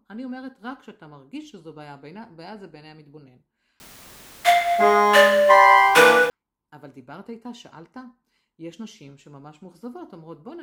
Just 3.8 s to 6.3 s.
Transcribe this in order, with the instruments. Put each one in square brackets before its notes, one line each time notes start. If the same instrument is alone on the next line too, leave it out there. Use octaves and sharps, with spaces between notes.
[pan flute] F5
[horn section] G#3
[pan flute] D5
[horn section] G4 B5 C6
[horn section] E3 A#3 D4 [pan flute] B4